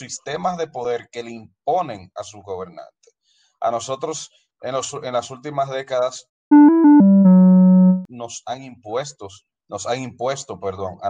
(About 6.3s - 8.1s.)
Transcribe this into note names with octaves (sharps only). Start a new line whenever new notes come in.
D4
E4
D4
G3
F#3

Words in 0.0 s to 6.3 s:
sistemas de poder que le imponen a sus gobernantes. A nosotros en, los, en las últimas décadas